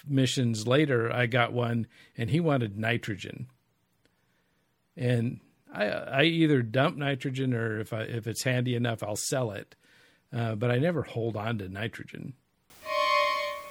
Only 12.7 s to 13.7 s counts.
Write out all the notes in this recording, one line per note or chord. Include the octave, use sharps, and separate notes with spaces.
D5 D#5 C6 C#6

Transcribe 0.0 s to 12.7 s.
missions later, I got one, and he wanted nitrogen, and I I either dump nitrogen or if I if it's handy enough, I'll sell it uh, but I never hold on to nitrogen